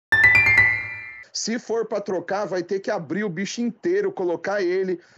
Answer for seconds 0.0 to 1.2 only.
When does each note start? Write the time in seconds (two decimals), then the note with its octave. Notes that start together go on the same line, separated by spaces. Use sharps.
0.12 A6
0.24 B6
0.35 D7
0.46 C7
0.58 B6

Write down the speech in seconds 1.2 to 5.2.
Se for para trocar, vai ter que abrir o bicho inteiro, colocar ele